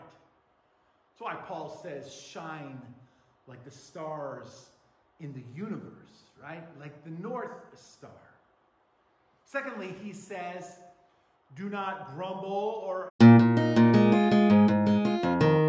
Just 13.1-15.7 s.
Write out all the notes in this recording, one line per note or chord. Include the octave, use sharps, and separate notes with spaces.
A#2
A#2
D#4
A#2
G#3
F4
G#3
G#2
G#2
G#3
F4
F2
D#3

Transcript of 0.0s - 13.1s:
That's why Paul says, shine like the stars in the universe, right? Like the North Star. Secondly, he says, do not grumble or